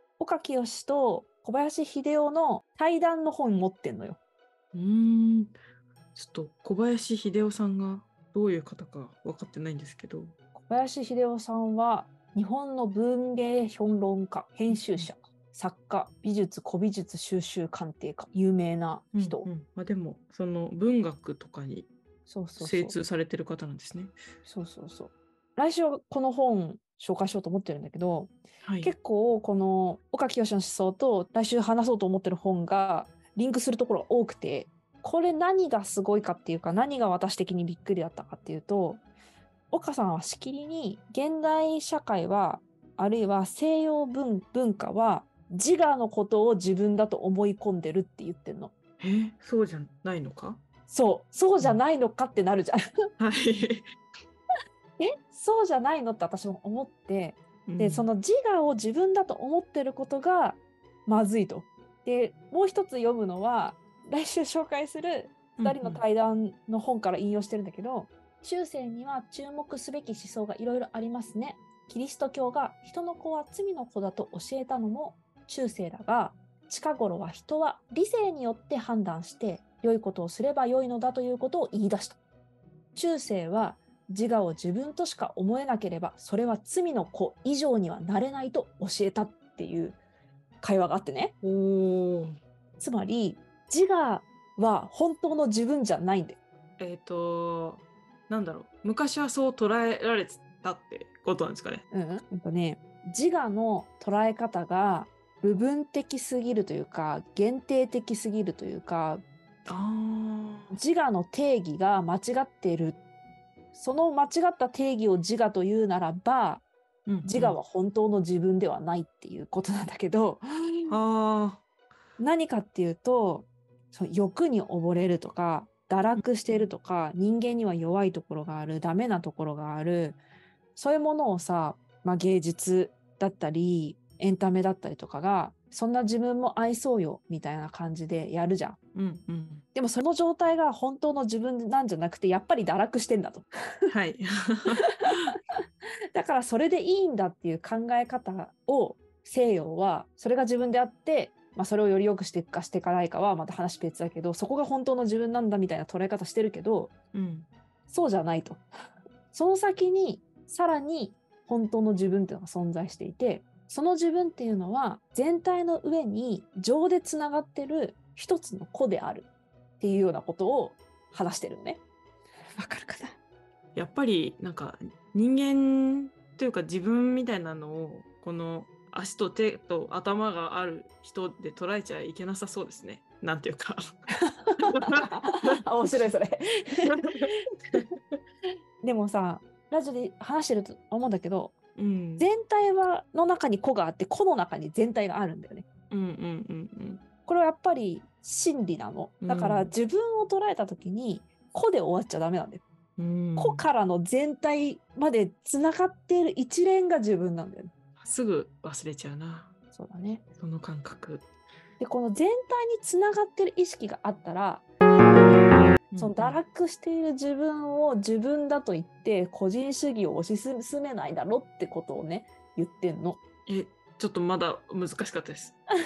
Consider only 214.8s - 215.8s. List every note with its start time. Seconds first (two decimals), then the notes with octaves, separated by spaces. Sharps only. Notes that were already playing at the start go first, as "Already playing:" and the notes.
214.81 F#3 G#4
214.99 A#2 G#4
215.16 F#3 A#4
215.33 F#3
215.51 F2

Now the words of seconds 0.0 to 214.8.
岡清と小林秀夫の対談の本持ってんのよ。うーん。ちょっと小林秀夫さんがどういう方か分かってないんですけど。小林秀夫さんは日本の文芸評論家、編集者、作家、美術、古美術収集鑑定家、有名な人。うんうんまあ、でも、その文学とかに。精通されてる方なんですね。そうそうそう。来週はこの本紹介しようと思ってるんだけど、はい。結構この岡清の思想と来週話そうと思ってる本がリンクするところが多くて、これ何がすごいかっていうか何が私的にびっくりだったかっていうと、岡さんはしきりに現代社会はあるいは西洋文文化は自我のことを自分だと思い込んでるって言ってんの。えそうじゃないのか？そう、そうじゃないのかってなるじゃん。はい。え？そうじゃないのって私も思って、で、その、の自我を自分だと思ってることがまずいと。で、もう一つ読むのは、来週紹介する二人の対談の本から引用してるんだけど、中世には注目すべき思想がいろいろありますね。キリスト教が人の子は罪の子だと教えたのも中世だが、近頃は人は理性によって判断して良いことをすれば良いのだということを言い出した。中世は自我を自分としか思えなければ、それは罪の子以上にはなれないと教えたっていう会話があってね。つまり、自我は本当の自分じゃないんだよ。えっ、と、なんだろう。昔はそう捉えられてたってことなんですかね。うん。なんかね、自我の捉え方が部分的すぎるというか、限定的すぎるというか、あ自我の定義が間違っている。その間違った定義を自我というならば、あ。うん自我は本当の自分ではないっていうことなんだけど、あ何かっていうと、その欲に溺れるとか、堕落しているとか、人間には弱いところがある、ダメなところがある、そういうものをさ、まあ、芸術だったり、エンタメだったりとかが、そんな自分も愛そうよ、みたいな感じでやるじゃん。あ。うんうん。でもその状態が本当の自分なんじゃなくて、やっぱり堕落してんだと。はい。だからそれでいいんだっていう考え方を西洋はそれが自分であって、まあ、それをより良くしていくかしていかないかはまた話別だけどそこが本当の自分なんだみたいな捉え方してるけどうん。そうじゃないと。その先にさらに本当の自分っていうのが存在していてその自分っていうのは全体の上に情でつながってる一つの子であるっていうようなことを話してるのね。わかるかなやっぱりなんか人間というか自分みたいなのをこの足と手と頭がある人で捉えちゃいけなさそうですね。なんていうか。面白いそれ。でもさ、ラジオで話してると思うんだけど、うん。全体はの中に個があって、個の中に全体があるんだよね。うんうんうんこれはやっぱり真理なの。だからうん自分を捉えた時に、個で終わっちゃダメなんだよ。うん。うん個からの全体まで繋がっている一連が自分なんだよね。すぐ忘れちゃうな。そうだね。その感覚。で、この全体に繋がってる意識があったら、